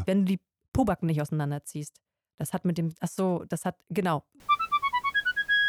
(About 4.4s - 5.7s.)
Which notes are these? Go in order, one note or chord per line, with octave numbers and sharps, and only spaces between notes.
D6
E6
D6
C#6
B5
C#6
G#6
F#6
G#6
G#6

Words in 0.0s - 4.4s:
wenn du die Pobacken nicht auseinanderziehst. Das hat mit dem, ach so, das hat, genau,